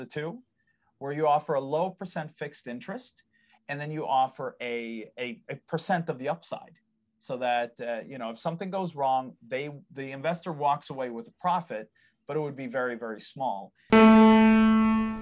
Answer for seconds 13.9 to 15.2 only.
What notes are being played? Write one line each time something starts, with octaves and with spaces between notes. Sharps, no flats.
A3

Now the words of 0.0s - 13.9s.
the two, where you offer a low percent fixed interest and then you offer a, a, a percent of the upside. So that uh, you know if something goes wrong they the investor walks away with a profit but it would be very very small.